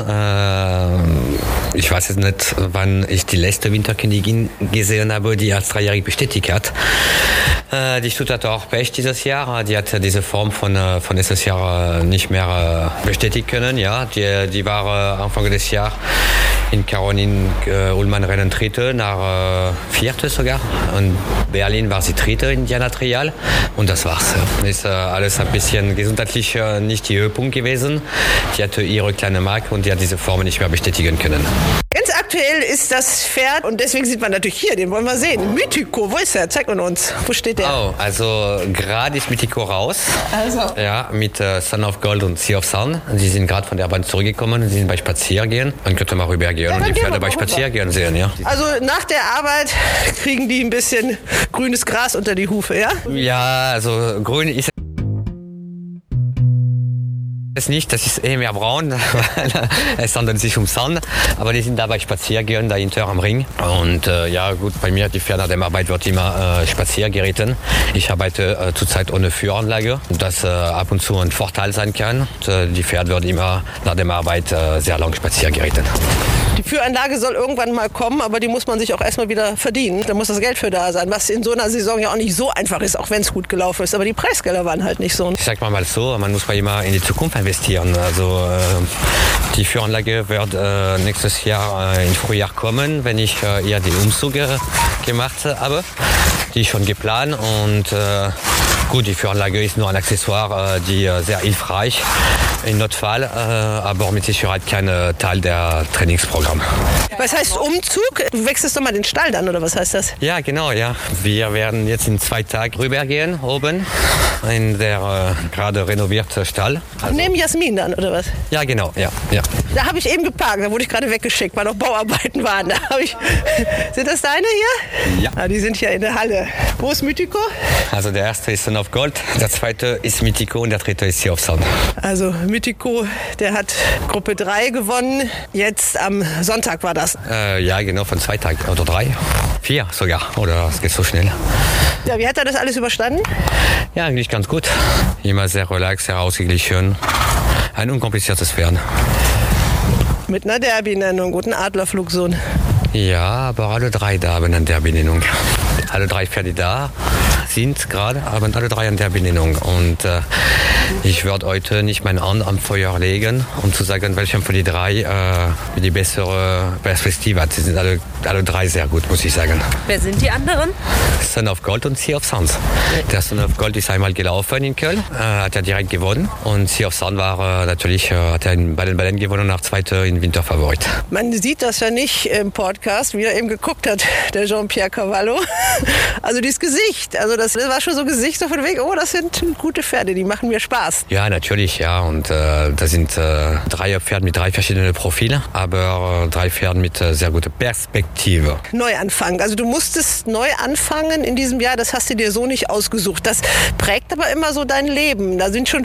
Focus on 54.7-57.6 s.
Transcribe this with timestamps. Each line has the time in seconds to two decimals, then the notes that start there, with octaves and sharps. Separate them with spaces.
54.78 D#2
54.98 G#1
55.26 F3
56.12 B2
56.37 B2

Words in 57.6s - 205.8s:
es nicht, das ist eher mehr braun, weil es handelt sich um Sand. Aber die sind dabei Spaziergehen dahinter am Ring. Und äh, ja gut, bei mir die Pferde nach der Arbeit wird immer äh, geritten. Ich arbeite äh, zurzeit ohne Führanlage, das äh, ab und zu ein Vorteil sein kann. Und, äh, die Pferde wird immer nach der Arbeit äh, sehr lang spazieren geritten. Die Führanlage soll irgendwann mal kommen, aber die muss man sich auch erstmal wieder verdienen. Da muss das Geld für da sein, was in so einer Saison ja auch nicht so einfach ist, auch wenn es gut gelaufen ist. Aber die Preisgelder waren halt nicht so. Ich sag mal mal so, man muss mal immer in die Zukunft investieren. Also äh, die Führanlage wird äh, nächstes Jahr äh, im Frühjahr kommen, wenn ich äh, eher die Umzüge gemacht habe. Die schon geplant und äh, gut, die Führanlage ist nur ein Accessoire, äh, die äh, sehr hilfreich im Notfall, äh, aber mit Sicherheit kein Teil der Trainingsprogramm. Was heißt Umzug? Du wechselst doch mal den Stall dann, oder was heißt das? Ja, genau, ja. Wir werden jetzt in zwei Tagen rübergehen, oben, in der äh, gerade renovierte Stall. Also, Neben Jasmin dann, oder was? ja, genau, ja, ja. Da habe ich eben geparkt, da wurde ich gerade weggeschickt, weil noch Bauarbeiten waren. Da ich. Sind das deine hier? Ja. Ah, die sind hier in der Halle. Wo ist Mythico? Also der erste ist Son of Gold, der zweite ist Mythico und der dritte ist Sea of Sound. Also Mythico, der hat Gruppe 3 gewonnen. Jetzt am Sonntag war das. Äh, ja, genau, von zwei Tagen oder drei. Vier sogar, oder es geht so schnell. Ja, wie hat er das alles überstanden? Ja, eigentlich ganz gut. Immer sehr relaxed, sehr ausgeglichen. Ein unkompliziertes Pferd. Mit einer Derby-Nennung, guten Adlerflugsohn. Ja, aber alle drei da haben eine Derby-Nennung. Alle drei Pferde da sind gerade, haben alle drei eine Derby-Nennung. Und äh, ich werde heute nicht meine Hand am Feuer legen, um zu sagen, welcher von den drei äh, die bessere Perspektive hat. Sie sind alle, alle drei sehr gut, muss ich sagen. Wer sind die anderen? Son of Gold und Sea of Suns. Der Son of Gold ist einmal gelaufen in Köln, äh, hat er direkt gewonnen. Und Sea of Sun war äh, natürlich, äh, hat er in beiden Bällen gewonnen, nach zweiter in Winterfavorit. Man sieht das ja nicht im Podcast, wie er eben geguckt hat, der Jean-Pierre Cavallo. Also dieses Gesicht, also das war schon so Gesicht so von wegen, oh, das sind gute Pferde, die machen mir Spaß. Spaß. Ja, natürlich, ja. Und äh, das sind äh, drei Pferde mit drei verschiedenen Profilen, aber äh, drei Pferde mit äh, sehr guter Perspektive. Neuanfang. Also du musstest neu anfangen in diesem Jahr, das hast du dir so nicht ausgesucht. Das prägt aber immer so dein Leben. Da sind schon